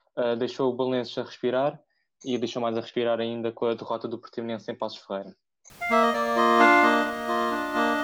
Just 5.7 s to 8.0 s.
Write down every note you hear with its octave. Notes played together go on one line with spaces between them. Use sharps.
F5
A#3 E5
D#5
A#3 D5
F4 D#5
D4 F5
A#3 D#5
A#3
F4
D4
A#3